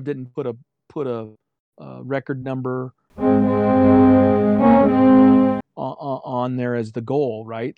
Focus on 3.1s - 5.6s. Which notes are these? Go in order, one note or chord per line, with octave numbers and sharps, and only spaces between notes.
G#2 G#3 C4
G#3 C4
G2
G#2
A#3 C#4
G#2 G#3 C4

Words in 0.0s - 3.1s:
didn't put a put a, a record number